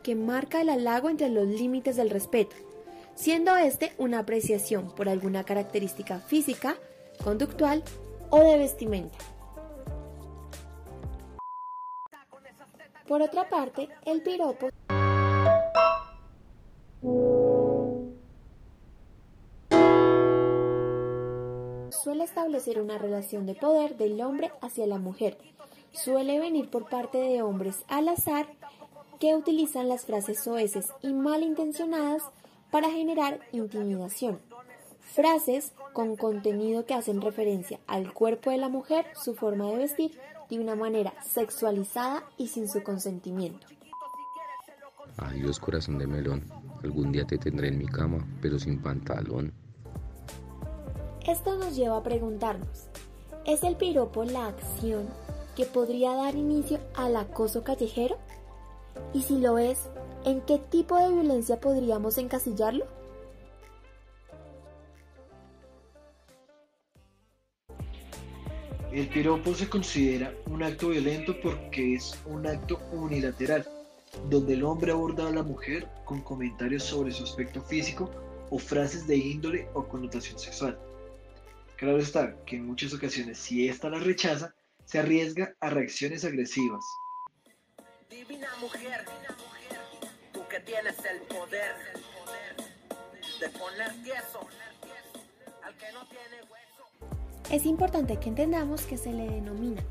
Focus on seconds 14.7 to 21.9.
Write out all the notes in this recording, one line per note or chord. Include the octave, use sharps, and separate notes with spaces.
G2 C#5
E5
E5 B5 C#6 E6
A2 C#3 B3
B2 E4 G#4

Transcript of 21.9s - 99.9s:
suele establecer una relación de poder del hombre hacia la mujer. Suele venir por parte de hombres al azar que utilizan las frases soeces y malintencionadas para generar intimidación. Frases con contenido que hacen referencia al cuerpo de la mujer, su forma de vestir, de una manera sexualizada y sin su consentimiento. Adiós corazón de melón, algún día te tendré en mi cama, pero sin pantalón. Esto nos lleva a preguntarnos, ¿es el piropo la acción que podría dar inicio al acoso callejero? Y si lo es, ¿en qué tipo de violencia podríamos encasillarlo? El piropo se considera un acto violento porque es un acto unilateral, donde el hombre aborda a la mujer con comentarios sobre su aspecto físico o frases de índole o connotación sexual. Claro está que en muchas ocasiones si ésta la rechaza, se arriesga a reacciones agresivas. Divina mujer, tú que tienes el poder de poner tieso al que no tiene hueso. Es importante que entendamos que se le denomina